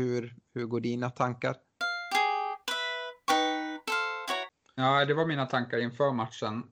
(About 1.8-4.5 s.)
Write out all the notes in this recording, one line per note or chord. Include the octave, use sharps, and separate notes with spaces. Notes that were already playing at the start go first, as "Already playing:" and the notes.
F5
G4 G#4
B4 E5
D#4 B4 G5 C#6
A4 C5 F5
E4 F#4 C#5 A#5